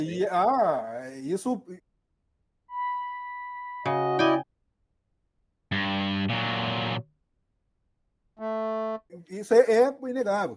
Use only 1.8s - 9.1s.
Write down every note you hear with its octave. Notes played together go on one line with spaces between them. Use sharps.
B5
C#3 F#4 D#5
E4 D5 D#5 G5 G#5
G2
A#2 F#3
A3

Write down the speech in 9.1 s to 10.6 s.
isso é, é inegável.